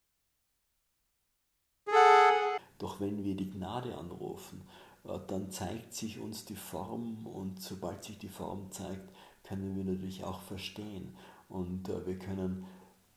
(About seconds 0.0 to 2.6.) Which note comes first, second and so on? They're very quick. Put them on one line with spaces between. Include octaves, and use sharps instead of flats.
G#4 A4 F#5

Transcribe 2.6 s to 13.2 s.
Doch wenn wir die Gnade anrufen, äh, dann zeigt sich uns die Form und sobald sich die Form zeigt, können wir natürlich auch verstehen. Und äh, wir können